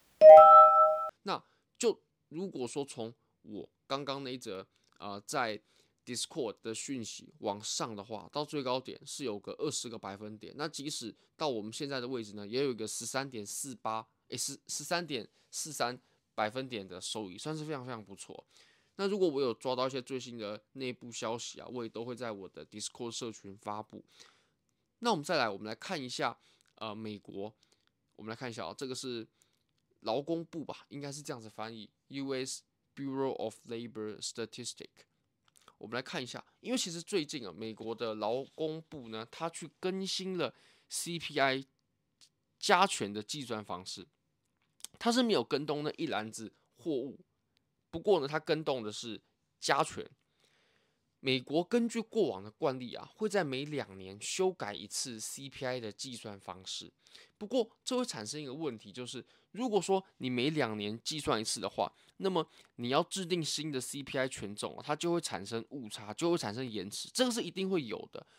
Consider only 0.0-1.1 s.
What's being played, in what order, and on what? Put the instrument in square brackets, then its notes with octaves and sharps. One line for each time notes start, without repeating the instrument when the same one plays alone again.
[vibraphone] D#5
G5
E6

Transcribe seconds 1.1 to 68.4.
那就如果说从我刚刚那一则呃在 Discord 的讯息往上的话，到最高点是有个二十个百分点。那即使到我们现在的位置呢，也有一个十三点四八，诶，十十三点四三百分点的收益，算是非常非常不错。那如果我有抓到一些最新的内部消息啊，我也都会在我的 Discord 社群发布。那我们再来，我们来看一下，呃，美国，我们来看一下啊，这个是 劳工部吧，应该是这样子翻译，U.S. Bureau of Labor Statistics。我们来看一下，因为其实最近啊，美国的劳工部呢，它去更新了 CPI 加权的计算方式，它是没有更动那一篮子货物。不过呢，它更动的是加权。美国根据过往的惯例啊，会在每两年修改一次 CPI 的计算方式。不过这会产生一个问题，就是如果说你每两年计算一次的话，那么你要制定新的 CPI 权重，它就会产生误差，就会产生延迟，这个是一定会有的。